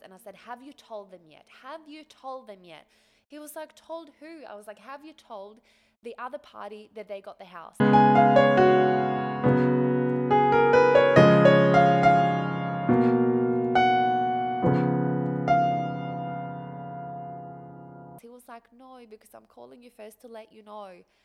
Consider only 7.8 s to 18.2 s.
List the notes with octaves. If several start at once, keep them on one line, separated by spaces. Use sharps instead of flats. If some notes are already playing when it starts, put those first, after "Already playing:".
Already playing: C#3 G#3 B3
G#5
F5
C#5
F#4
C#3 F#3 B3
G#4
A#4
B4
C#5
C#3 F3 G#3 D#5
C#5
F5
F5
B2 A#3
F#5
C#3 F3 B3
F5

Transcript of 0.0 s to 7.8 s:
And I said, Have you told them yet? Have you told them yet? He was like, Told who? I was like, Have you told the other party that they got the house?